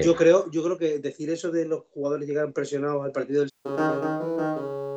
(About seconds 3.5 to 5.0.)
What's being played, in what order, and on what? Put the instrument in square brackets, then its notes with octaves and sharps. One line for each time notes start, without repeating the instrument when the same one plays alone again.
[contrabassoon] C#3
D#3
C#3
D#3
E3
D#3
C#3